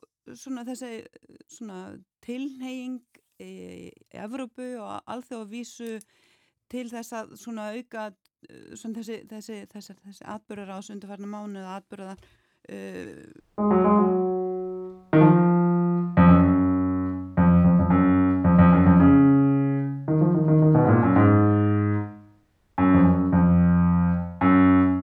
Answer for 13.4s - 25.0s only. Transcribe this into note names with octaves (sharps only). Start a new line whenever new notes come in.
G#3
F#3
G#3
F#3
D#3
F3
F2
F#2
F2
F2
F2
F#2
F2
F2
F#2
F2
C#3
D#3
F3
D#3
D#3
D#3
B2
G#2
A#2
F#2
G#2
F#2
F2
F#2
F2
F#2